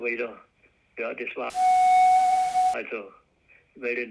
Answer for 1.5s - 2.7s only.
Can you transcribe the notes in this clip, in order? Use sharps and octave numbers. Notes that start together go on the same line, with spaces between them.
F#5